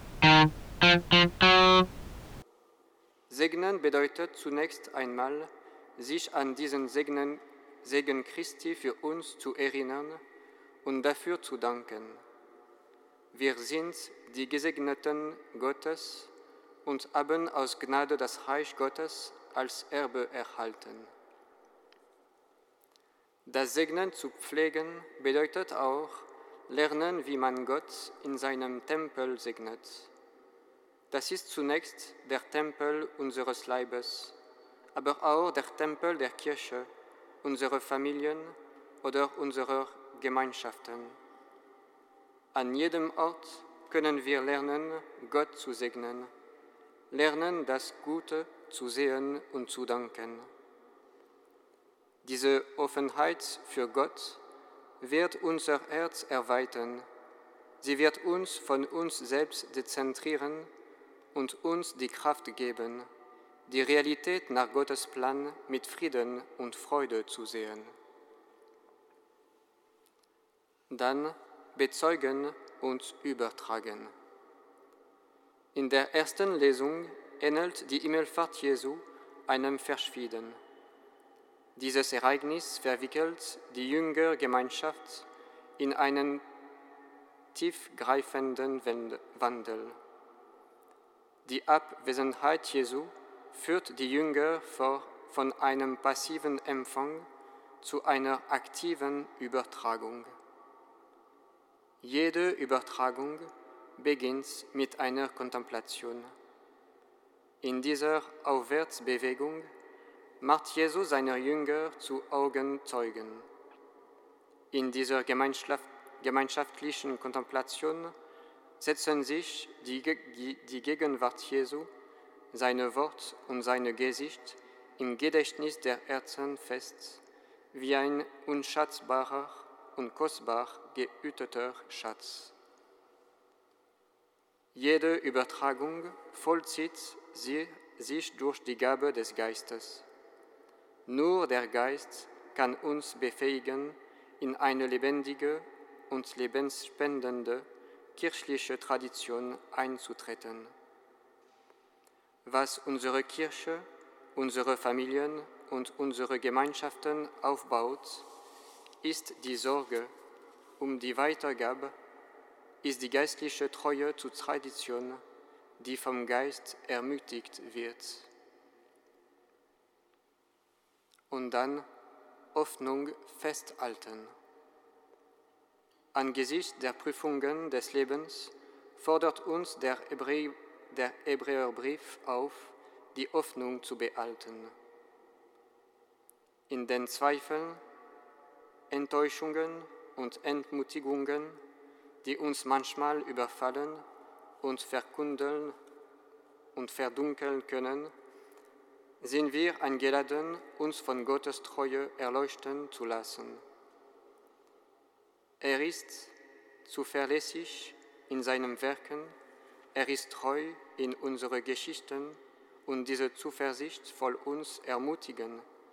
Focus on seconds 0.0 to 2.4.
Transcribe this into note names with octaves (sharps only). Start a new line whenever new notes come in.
D#3
F3
F3
F#3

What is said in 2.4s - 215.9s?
Segnen bedeutet zunächst einmal, sich an diesen Segnen, Segen Christi für uns zu erinnern und dafür zu danken. Wir sind die Gesegneten Gottes und haben aus Gnade das Reich Gottes als Erbe erhalten. Das Segnen zu pflegen bedeutet auch, lernen, wie man Gott in seinem Tempel segnet. Das ist zunächst der Tempel unseres Leibes, aber auch der Tempel der Kirche, unserer Familien oder unserer Gemeinschaften. An jedem Ort können wir lernen, Gott zu segnen, lernen, das Gute zu sehen und zu danken. Diese Offenheit für Gott wird unser Herz erweitern. Sie wird uns von uns selbst dezentrieren und uns die Kraft geben, die Realität nach Gottes Plan mit Frieden und Freude zu sehen. Dann bezeugen und übertragen. In der ersten Lesung ähnelt die Himmelfahrt Jesu einem Verschwieden. Dieses Ereignis verwickelt die Jüngergemeinschaft in einen tiefgreifenden Wandel. Die Abwesenheit Jesu führt die Jünger vor, von einem passiven Empfang zu einer aktiven Übertragung. Jede Übertragung beginnt mit einer Kontemplation. In dieser Aufwärtsbewegung macht Jesus seine Jünger zu Augenzeugen. In dieser gemeinschaftlichen Kontemplation setzen sich die, die Gegenwart Jesu, seine Wort und seine Gesicht im Gedächtnis der Herzen fest, wie ein unschätzbarer und kostbar gehüteter Schatz. Jede Übertragung vollzieht sie sich durch die Gabe des Geistes. Nur der Geist kann uns befähigen, in eine lebendige und lebensspendende kirchliche Tradition einzutreten. Was unsere Kirche, unsere Familien und unsere Gemeinschaften aufbaut, ist die Sorge um die Weitergabe, ist die geistliche Treue zur Tradition, die vom Geist ermutigt wird und dann Hoffnung festhalten. Angesichts der Prüfungen des Lebens fordert uns der, Hebrä der Hebräerbrief auf, die Hoffnung zu behalten. In den Zweifeln, Enttäuschungen und Entmutigungen, die uns manchmal überfallen und verkundeln und verdunkeln können, sind wir eingeladen, uns von Gottes Treue erleuchten zu lassen. Er ist zuverlässig in seinem Werken, er ist treu in unsere Geschichten und diese Zuversicht soll uns ermutigen,